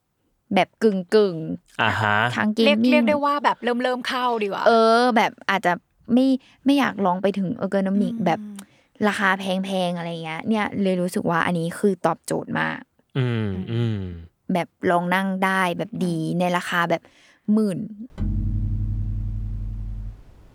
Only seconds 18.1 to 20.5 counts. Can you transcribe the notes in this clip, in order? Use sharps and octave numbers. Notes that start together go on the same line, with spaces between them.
F#1 G#2